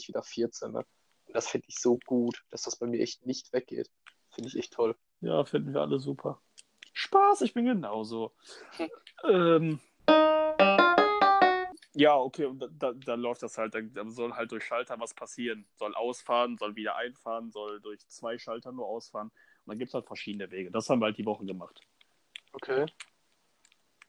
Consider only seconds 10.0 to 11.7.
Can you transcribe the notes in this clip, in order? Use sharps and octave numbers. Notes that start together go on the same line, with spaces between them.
D#4
G3
F4
G#4
G4
F#4